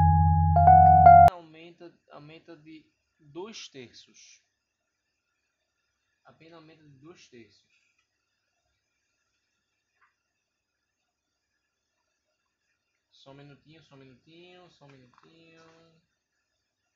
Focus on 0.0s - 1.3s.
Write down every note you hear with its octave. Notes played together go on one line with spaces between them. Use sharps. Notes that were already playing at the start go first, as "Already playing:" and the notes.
Already playing: F2 D#3 G#5
F5
F#5
F#5
F5